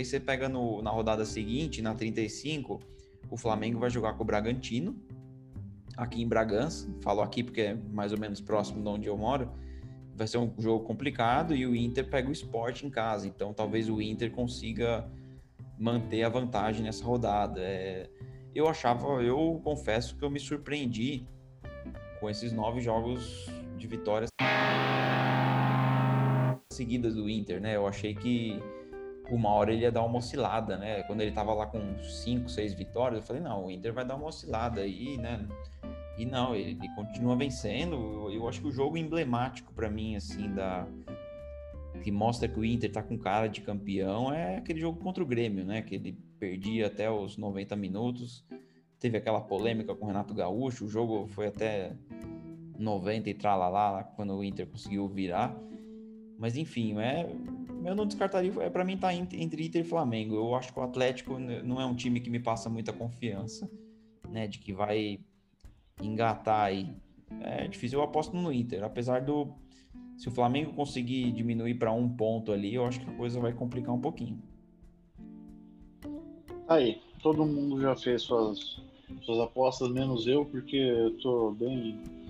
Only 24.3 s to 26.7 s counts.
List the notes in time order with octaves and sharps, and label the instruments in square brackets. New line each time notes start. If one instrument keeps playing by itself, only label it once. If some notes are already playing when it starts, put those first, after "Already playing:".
[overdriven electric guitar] C3 G#3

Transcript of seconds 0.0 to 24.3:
você pega no, na rodada seguinte, na 35, o Flamengo vai jogar com o Bragantino, aqui em Bragança. Falo aqui porque é mais ou menos próximo de onde eu moro. Vai ser um jogo complicado e o Inter pega o esporte em casa. Então talvez o Inter consiga manter a vantagem nessa rodada. É, eu achava, eu confesso que eu me surpreendi com esses nove jogos de vitórias